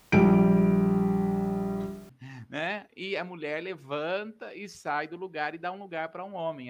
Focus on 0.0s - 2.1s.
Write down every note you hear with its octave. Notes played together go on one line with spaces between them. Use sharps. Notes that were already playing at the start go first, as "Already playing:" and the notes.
A#1 G3 D7